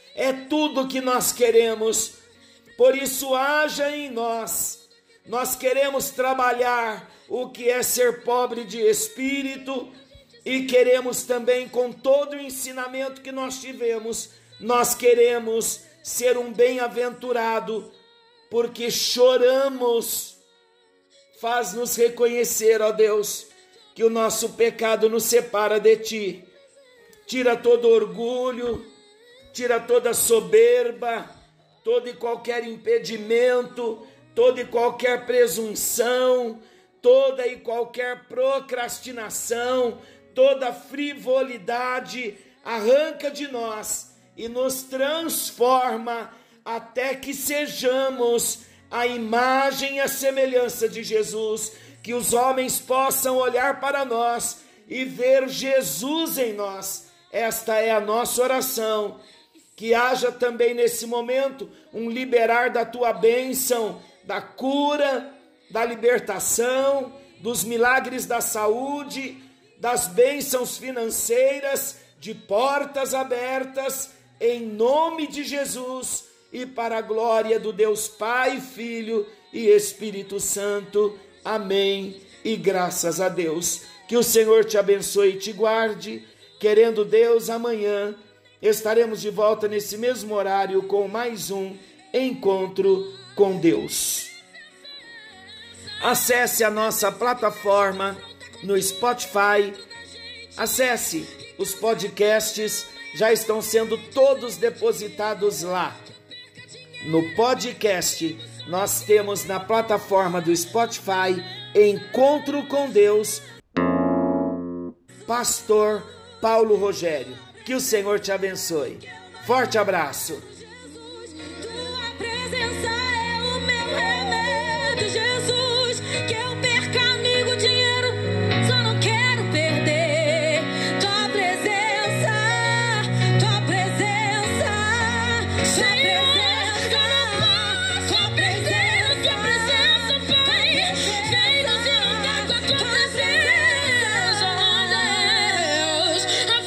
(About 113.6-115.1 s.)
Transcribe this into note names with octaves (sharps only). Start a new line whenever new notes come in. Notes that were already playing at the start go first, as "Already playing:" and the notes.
F2 A#3 C#4 E4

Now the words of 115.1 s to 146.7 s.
Pastor Paulo Rogério. Que o Senhor te abençoe. Forte abraço! Jesus, tua presença é o meu remédio, Jesus. Que eu perca amigo, dinheiro, só não quero.